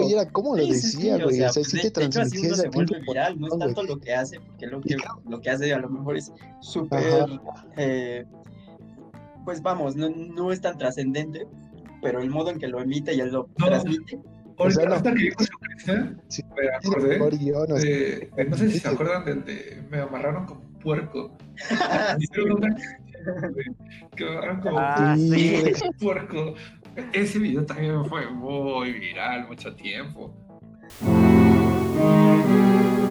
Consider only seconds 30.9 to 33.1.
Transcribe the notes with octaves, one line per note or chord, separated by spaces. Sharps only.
F2 A2 C3 F#4
D#3 G#3 D#4
B2 G3 G#4